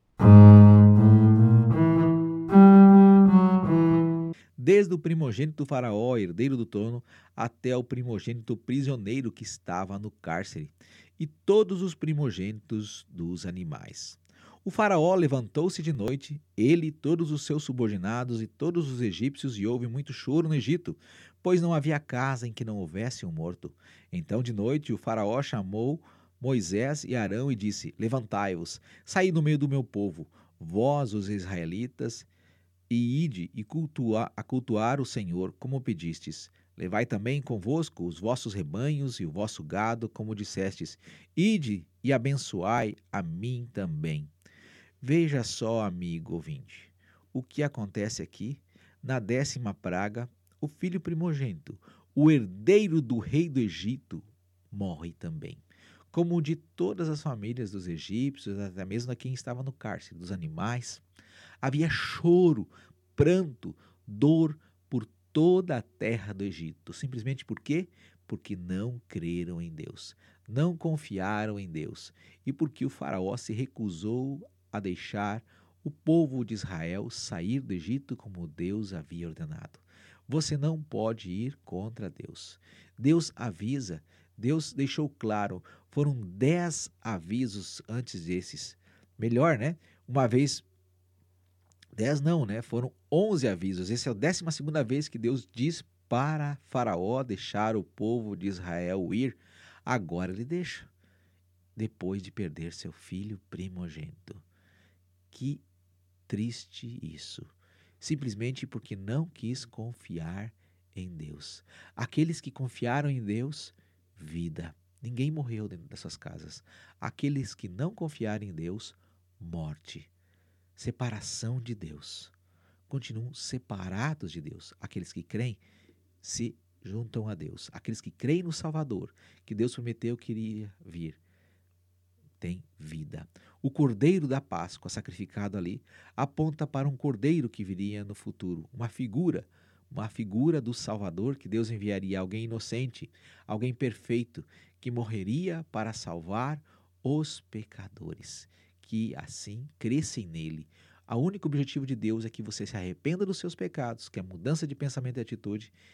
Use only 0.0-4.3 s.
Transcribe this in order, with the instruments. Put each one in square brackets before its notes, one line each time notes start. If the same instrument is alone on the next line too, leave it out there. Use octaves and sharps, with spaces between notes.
[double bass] G#2
A2
A#2
E3
G3
G3
F#3
E3